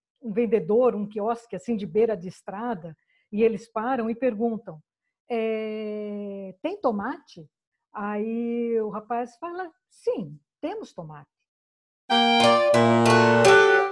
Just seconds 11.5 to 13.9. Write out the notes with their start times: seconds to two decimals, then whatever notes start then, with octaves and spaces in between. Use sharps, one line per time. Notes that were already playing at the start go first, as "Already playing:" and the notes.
12.10 A#3 G5
12.40 F4 D5
12.74 A#2 E4
13.06 A3 F#4
13.45 F#3 G4 A4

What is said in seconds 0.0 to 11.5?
um, vendedor, um quiosque assim de beira de estrada, e eles param e perguntam: é, tem tomate? Aí o rapaz fala: sim, temos tomate.